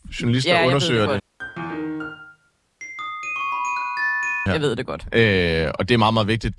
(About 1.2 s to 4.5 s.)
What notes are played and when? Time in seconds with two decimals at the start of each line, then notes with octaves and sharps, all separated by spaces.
1.40 G6
1.56 E2
1.70 D#3
2.00 F6
2.81 C7
2.99 D#6
3.23 D#7
3.36 C#6
3.52 B5
3.65 D#7
3.77 F#6
3.97 A6
4.23 D#7